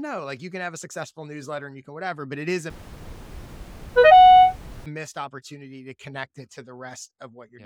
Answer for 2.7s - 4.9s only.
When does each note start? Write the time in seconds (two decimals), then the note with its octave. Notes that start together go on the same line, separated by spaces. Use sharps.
3.97 B4
4.04 D#5
4.11 F#5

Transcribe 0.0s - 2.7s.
No. Like you can have a successful newsletter and you can whatever, but it is a